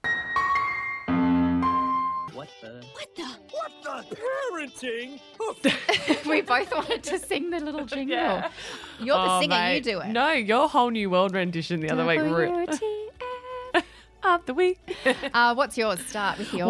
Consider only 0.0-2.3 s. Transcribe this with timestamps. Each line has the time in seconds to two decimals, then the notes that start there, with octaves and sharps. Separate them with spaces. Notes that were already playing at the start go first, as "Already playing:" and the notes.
0.04 A#6
0.36 C#6
0.55 C7
1.08 F2
1.62 C6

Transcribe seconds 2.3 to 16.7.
What the? What the? What the? Parenting. we both wanted to sing the little jingle. Yeah. You're the oh, singer. Mate. You do it. No, your whole new world rendition the other week. of the week. uh, what's yours? Start with yours.